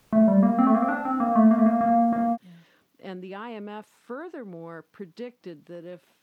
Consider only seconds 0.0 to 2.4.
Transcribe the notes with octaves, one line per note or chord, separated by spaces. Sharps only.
A3
G3
A#3
C4
A3
A#3
C4
D4
C4
A#3
A3
A#3
A3
A#3
A#3
A#3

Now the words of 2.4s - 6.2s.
Yeah. And the IMF furthermore predicted that if